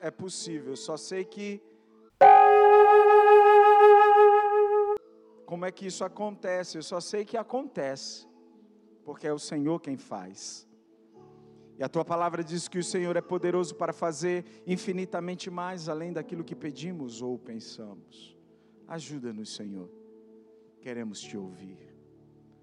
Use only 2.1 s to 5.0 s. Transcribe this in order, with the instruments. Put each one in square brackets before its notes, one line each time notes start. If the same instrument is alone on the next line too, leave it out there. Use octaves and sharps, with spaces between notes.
[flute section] G#4 [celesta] C#5 F#5 G5